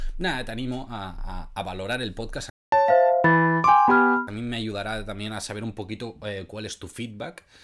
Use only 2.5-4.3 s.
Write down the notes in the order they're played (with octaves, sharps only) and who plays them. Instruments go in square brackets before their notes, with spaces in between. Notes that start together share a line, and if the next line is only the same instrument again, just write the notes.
[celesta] C#5 [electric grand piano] A5
[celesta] C5 E5 F5
[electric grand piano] E3 [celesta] B5 A6
[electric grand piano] G5 D6 [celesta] G#5 C6
[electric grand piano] B3 G4 G#5 [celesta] B5 F6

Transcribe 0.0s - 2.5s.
Nada, te animo a, valorar el podcast.